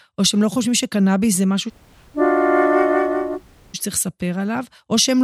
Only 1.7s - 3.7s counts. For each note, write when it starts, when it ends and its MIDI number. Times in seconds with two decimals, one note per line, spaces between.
2.16 3.33 62
2.16 3.33 65
2.16 3.33 66
2.16 3.33 75